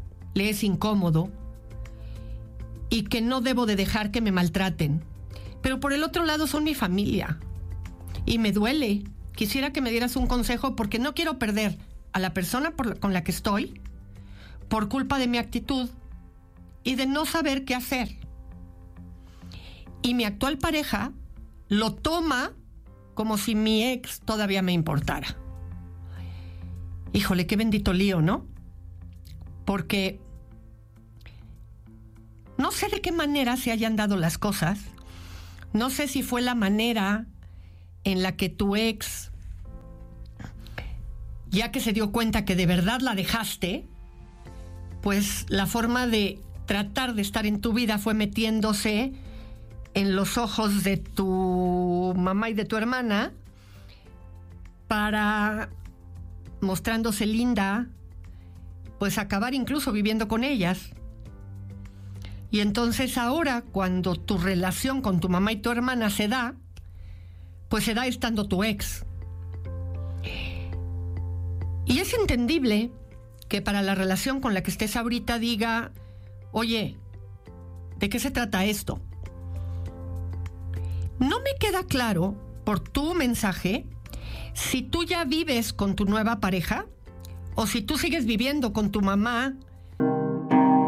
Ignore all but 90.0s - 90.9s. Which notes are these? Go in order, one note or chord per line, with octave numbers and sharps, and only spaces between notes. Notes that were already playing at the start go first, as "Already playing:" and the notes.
Already playing: C2 C3 D#3
C2 C3 D#3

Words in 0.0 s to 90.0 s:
le es incómodo y que no debo de dejar que me maltraten. Pero por el otro lado son mi familia y me duele. Quisiera que me dieras un consejo porque no quiero perder a la persona con la que estoy por culpa de mi actitud y de no saber qué hacer. Y mi actual pareja lo toma como si mi ex todavía me importara. Híjole, qué bendito lío, ¿no? Porque no sé de qué manera se hayan dado las cosas. No sé si fue la manera en la que tu ex, ya que se dio cuenta que de verdad la dejaste, pues la forma de tratar de estar en tu vida fue metiéndose en los ojos de tu mamá y de tu hermana para mostrándose linda, pues acabar incluso viviendo con ellas. Y entonces ahora, cuando tu relación con tu mamá y tu hermana se da, pues se da estando tu ex. Y es entendible que para la relación con la que estés ahorita diga, oye, ¿de qué se trata esto? No me queda claro por tu mensaje si tú ya vives con tu nueva pareja o si tú sigues viviendo con tu mamá